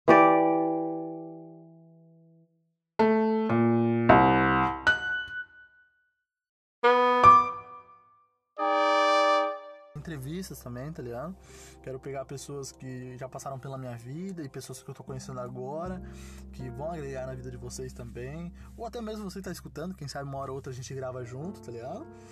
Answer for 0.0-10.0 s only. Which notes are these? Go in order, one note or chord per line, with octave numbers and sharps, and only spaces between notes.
E3 G4 D5
A3
A#2
C2
F#6
B3
D6
D#4 G#4 D5 G5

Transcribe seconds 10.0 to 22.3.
entrevistas também, tá ligado? Quero pegar pessoas que já passaram pela minha vida e pessoas que eu tô conhecendo agora, que vão agregar na vida de vocês também, ou até mesmo você tá escutando, quem sabe uma hora ou outra a gente grava junto, tá ligado?